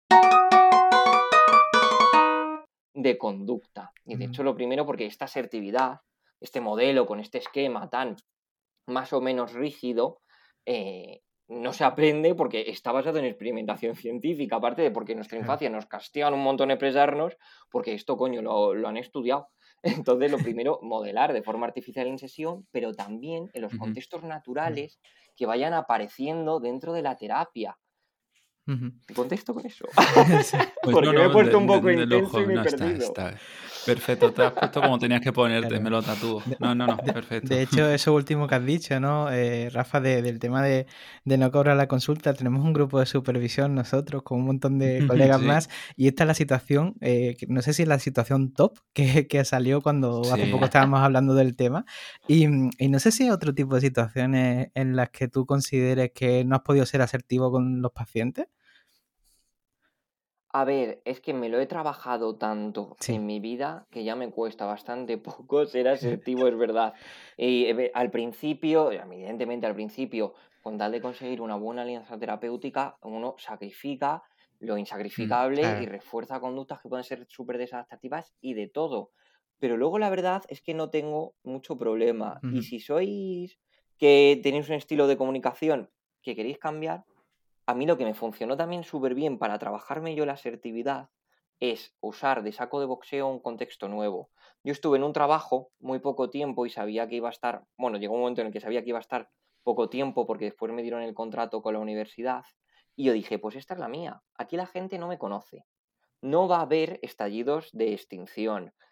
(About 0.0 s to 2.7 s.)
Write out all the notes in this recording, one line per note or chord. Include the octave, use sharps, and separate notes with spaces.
F#4 A#5
D6
D#6
F#4 D6
C6
B4 C6
C#6
D6
D#5 D#6
C#6
D6
B4 D6
C#6
C6
C#6
D#4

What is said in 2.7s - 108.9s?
de conducta. Y de hecho, lo primero, porque esta asertividad, este modelo con este esquema tan más o menos rígido, eh, no se aprende porque está basado en experimentación científica, aparte de porque en nuestra infancia nos castigan un montón expresarnos, porque esto, coño, lo, lo, han estudiado. Entonces, lo primero, modelar de forma artificial en sesión, pero también en los contextos naturales que vayan apareciendo dentro de la terapia. ¿Te contesto con eso? Pues porque me he puesto un poco intenso y me he perdido. Perfecto, te has puesto como tenías que ponerte, me lo tatúo. No, no, no, perfecto. De hecho, eso último que has dicho, ¿no, eh, Rafa, del tema de, no cobrar la consulta, tenemos un grupo de supervisión nosotros con un montón de colegas más y esta es la situación, eh, no sé si es la situación top que, que salió cuando hace poco estábamos hablando del tema y, y, no sé si hay otro tipo de situaciones en las que tú consideres que no has podido ser asertivo con los pacientes. A ver, es que me lo he trabajado tanto en mi vida que ya me cuesta bastante poco ser asertivo, es verdad. Y eh, al principio, evidentemente al principio, con tal de conseguir una buena alianza terapéutica, uno sacrifica lo mm, insacrificable y refuerza conductas que pueden ser súper desadaptativas y de todo. Pero luego la verdad es que no tengo mucho problema. Y si sois que tenéis un estilo de comunicación que queréis cambiar, a mí lo que me funcionó también súper bien para trabajarme yo la asertividad es usar de saco de boxeo un contexto nuevo. Yo estuve en un trabajo muy poco tiempo y sabía que iba a estar, bueno, llegó un momento en el que sabía que iba a estar poco tiempo porque después me dieron el contrato con la universidad y yo dije, pues esta es la mía, aquí la gente no me conoce. No va a haber estallidos de extinción,